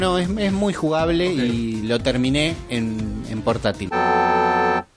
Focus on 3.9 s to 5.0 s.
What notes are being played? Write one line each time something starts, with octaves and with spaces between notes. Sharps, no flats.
F2 F#3 B3 A4 G5 A5